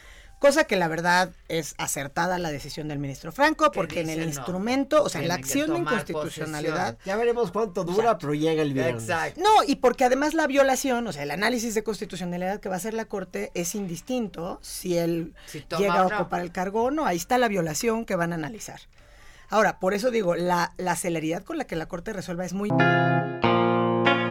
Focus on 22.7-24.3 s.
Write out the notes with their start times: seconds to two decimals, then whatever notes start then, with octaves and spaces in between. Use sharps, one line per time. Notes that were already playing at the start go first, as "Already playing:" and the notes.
Already playing: C3 E3
22.80 F4 G#4
23.44 A#2 F3
24.06 C#4 F4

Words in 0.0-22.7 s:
Cosa que la verdad es acertada la decisión del ministro Franco, porque en el no, instrumento, o sea, en la acción de inconstitucionalidad, Ya veremos cuánto dura, pero llega el viernes. Exacto. no, y porque además la violación, o sea, el análisis de constitucionalidad que va a hacer la Corte es indistinto si él Si llega a no. ocupar el cargo o no. Ahí está la violación que van a analizar. Ahora, por eso digo, la, la celeridad con la que la Corte resuelva es muy